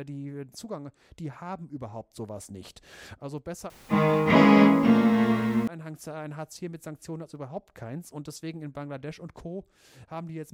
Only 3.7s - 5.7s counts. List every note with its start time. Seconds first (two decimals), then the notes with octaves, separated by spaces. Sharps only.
3.90 D#3 G#3
4.27 E3 G#3 A#3 C#4 G#4
4.82 A#2 A3 A#3